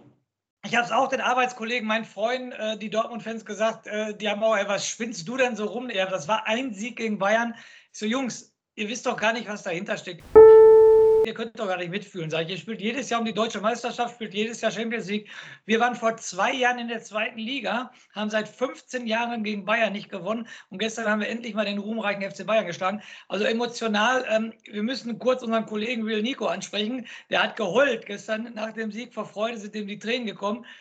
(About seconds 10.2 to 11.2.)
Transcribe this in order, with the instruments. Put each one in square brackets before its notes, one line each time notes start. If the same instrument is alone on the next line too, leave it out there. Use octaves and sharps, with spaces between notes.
[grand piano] A4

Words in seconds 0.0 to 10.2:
ich habe es auch den Arbeitskollegen, meinen Freunden, äh, die Dortmund-Fans gesagt, äh, die haben auch, ey, was spinnst du denn so rum? Ja, das war ein Sieg gegen Bayern. Ich so, Jungs, ihr wisst doch gar nicht, was dahinter steckt.